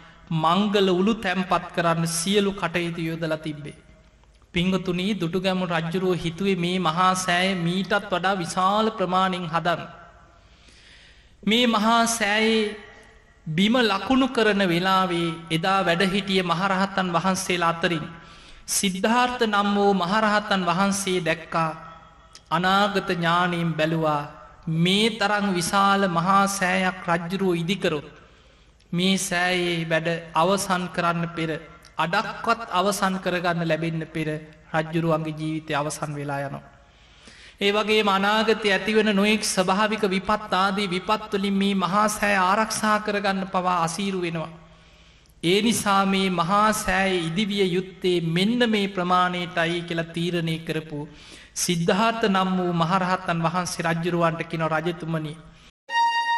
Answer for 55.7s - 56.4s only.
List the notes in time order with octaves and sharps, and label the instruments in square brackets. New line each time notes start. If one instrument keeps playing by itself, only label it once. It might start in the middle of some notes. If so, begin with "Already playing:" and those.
[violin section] A#5